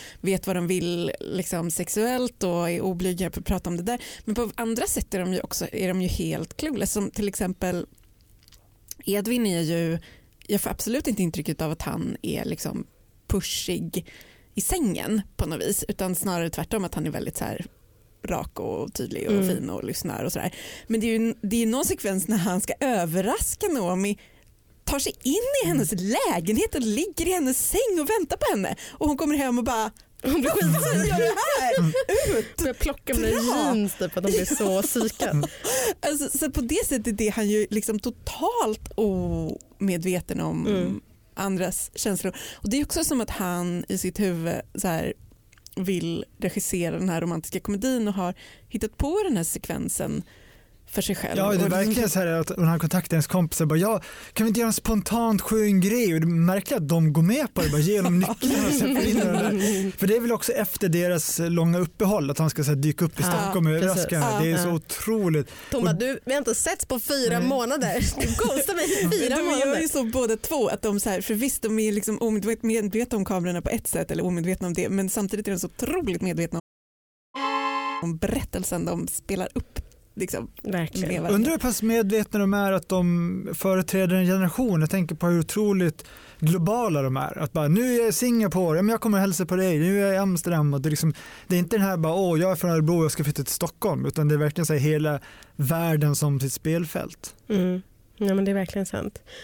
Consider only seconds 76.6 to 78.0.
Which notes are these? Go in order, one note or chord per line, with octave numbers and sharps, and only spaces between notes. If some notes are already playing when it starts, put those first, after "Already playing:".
C#4 A4 C6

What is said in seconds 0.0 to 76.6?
vet vad de vill liksom sexuellt och är oblyga för att prata om det där. Men på andra sätt är de ju också är de ju helt clueless. Som till exempel Edvin är ju, jag får absolut inte intrycket av att han är liksom pushig i sängen på något vis utan snarare tvärtom att han är väldigt så här rak och tydlig och Mm. fin och lyssnar och sådär. Men det är ju det är någon sekvens när han ska överraska Naomi tar sig in i hennes lägenhet och ligger i hennes säng och väntar på henne och hon kommer hem och bara hon blir skitsur, gör det här? Ut! Börjar plocka med jeans typ, att de blir så psykade. Alltså, så på det sättet är han ju liksom totalt omedveten om Mm. andras känslor. Och Det är också som att han i sitt huvud så här, vill regissera den här romantiska komedin och har hittat på den här sekvensen för sig själv. Ja, det är Och verkligen så här att när han kontaktar ens kompisar bara ja, kan vi inte göra en spontant skön grej? Och det märker att de går med på det, bara ge dem nycklarna och släpper in den. För det är väl också efter deras långa uppehåll att han ska så här, dyka upp i Stockholm och överraska henne. Det är så otroligt. Tom bara, Och- du, vi har inte setts på fyra Nej. månader. Du ghostar mig i fyra de gör månader. ju så båda två, att de så här, för visst de är liksom omedvetna om kamerorna på ett sätt eller omedvetna om det men samtidigt är de så otroligt medvetna